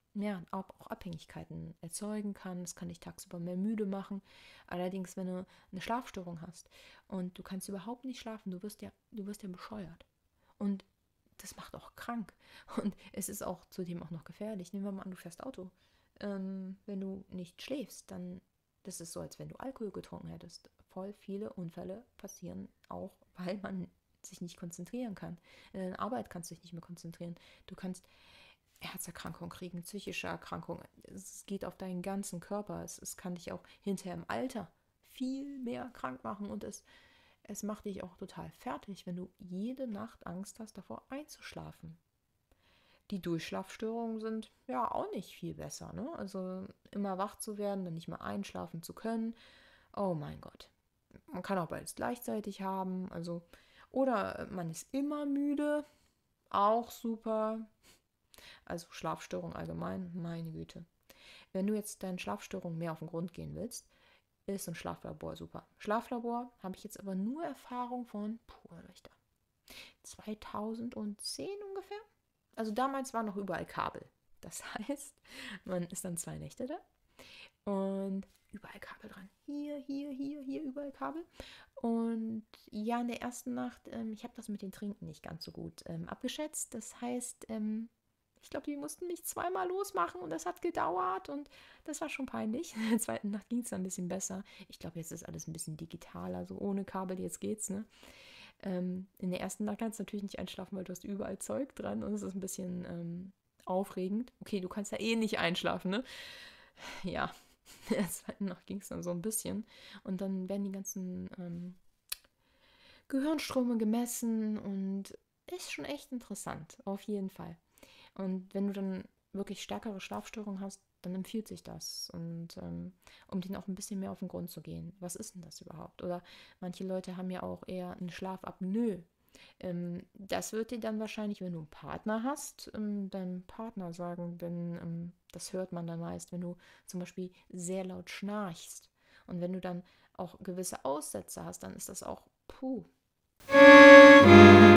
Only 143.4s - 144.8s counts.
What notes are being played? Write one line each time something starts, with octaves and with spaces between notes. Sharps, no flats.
C#4 D4 C#5
G2 G#3 F4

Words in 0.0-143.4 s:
ja, auch, auch Abhängigkeiten erzeugen kann. Es kann dich tagsüber mehr müde machen. Allerdings, wenn du eine Schlafstörung hast und du kannst überhaupt nicht schlafen, du wirst ja, du wirst ja bescheuert. Und das macht auch krank. Und es ist auch zudem auch noch gefährlich. Nehmen wir mal an, du fährst Auto. Ähm, wenn du nicht schläfst, dann das ist so, als wenn du Alkohol getrunken hättest. Voll viele Unfälle passieren auch, weil man sich nicht konzentrieren kann. In der Arbeit kannst du dich nicht mehr konzentrieren. Du kannst Herzerkrankung kriegen, psychische Erkrankung. Es geht auf deinen ganzen Körper. Es, es kann dich auch hinterher im Alter viel mehr krank machen und es es macht dich auch total fertig, wenn du jede Nacht Angst hast, davor einzuschlafen. Die Durchschlafstörungen sind ja auch nicht viel besser. Ne? Also immer wach zu werden, dann nicht mehr einschlafen zu können. Oh mein Gott. Man kann auch beides gleichzeitig haben. Also, oder man ist immer müde. Auch super. Also Schlafstörung allgemein, meine Güte. Wenn du jetzt deinen Schlafstörungen mehr auf den Grund gehen willst, ist ein Schlaflabor super. Schlaflabor habe ich jetzt aber nur Erfahrung von, puh, Lichter, 2010 ungefähr. Also damals war noch überall Kabel. Das heißt, man ist dann zwei Nächte da und überall Kabel dran. Hier, hier, hier, hier, überall Kabel. Und ja, in der ersten Nacht, ähm, ich habe das mit den Trinken nicht ganz so gut ähm, abgeschätzt. Das heißt, ähm, ich glaube, die mussten mich zweimal losmachen und das hat gedauert und das war schon peinlich. In der zweiten Nacht ging es dann ein bisschen besser. Ich glaube, jetzt ist alles ein bisschen digitaler, so ohne Kabel, jetzt geht's, ne? Ähm, in der ersten Nacht kannst du natürlich nicht einschlafen, weil du hast überall Zeug dran und es ist ein bisschen ähm, aufregend. Okay, du kannst ja eh nicht einschlafen, ne? Ja, in der zweiten Nacht ging es dann so ein bisschen. Und dann werden die ganzen ähm, Gehirnströme gemessen und ist schon echt interessant, auf jeden Fall. Und wenn du dann wirklich stärkere Schlafstörungen hast, dann empfiehlt sich das. Und ähm, um denen auch ein bisschen mehr auf den Grund zu gehen. Was ist denn das überhaupt? Oder manche Leute haben ja auch eher eine Schlafapnoe. Ähm, das wird dir dann wahrscheinlich, wenn du einen Partner hast, ähm, deinem Partner sagen, denn ähm, das hört man dann meist, wenn du zum Beispiel sehr laut schnarchst. Und wenn du dann auch gewisse Aussätze hast, dann ist das auch, puh,